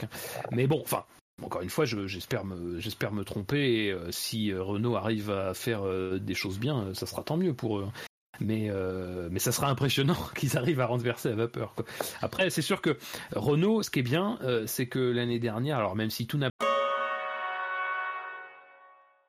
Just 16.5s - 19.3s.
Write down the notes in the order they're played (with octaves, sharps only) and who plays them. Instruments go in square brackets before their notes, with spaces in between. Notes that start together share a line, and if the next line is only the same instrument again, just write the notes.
[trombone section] D#2 C#3 F#4 [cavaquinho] C#5 D#5